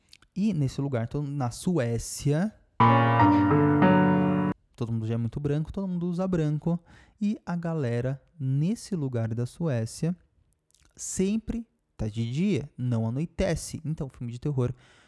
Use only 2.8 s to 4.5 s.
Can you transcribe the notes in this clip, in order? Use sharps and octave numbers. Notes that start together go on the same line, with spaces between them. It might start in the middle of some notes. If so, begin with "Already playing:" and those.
Already playing: A#2 A#3 B5 C#6
C#4
G2 A#5
D3
F#3